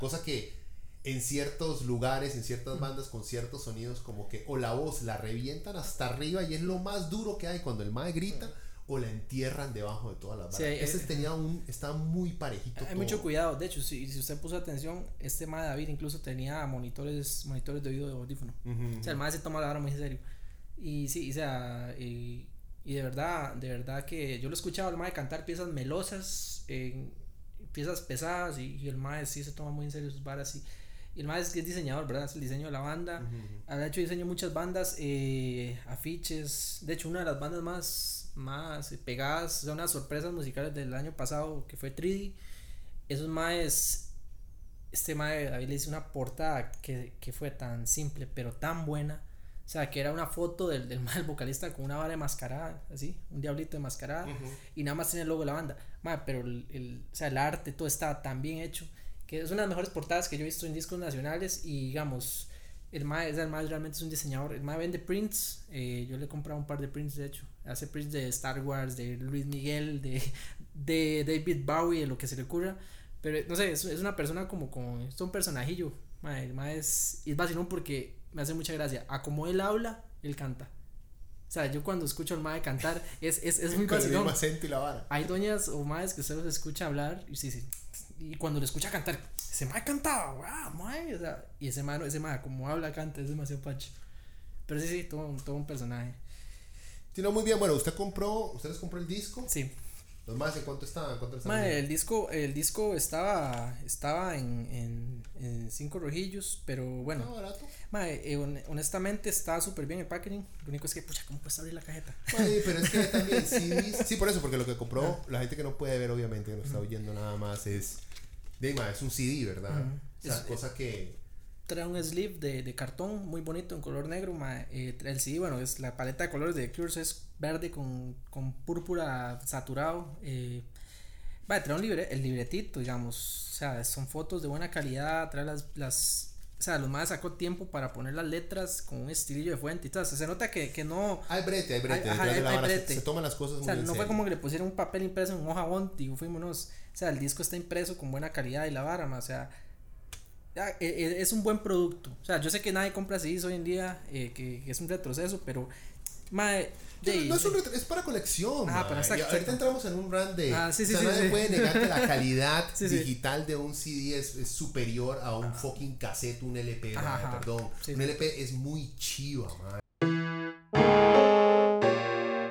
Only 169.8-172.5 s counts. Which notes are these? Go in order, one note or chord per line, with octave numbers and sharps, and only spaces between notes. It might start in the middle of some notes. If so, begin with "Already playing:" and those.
E3
D2 A2 G#3 A#3
C4 A4 C#5
A#2 G4 C#5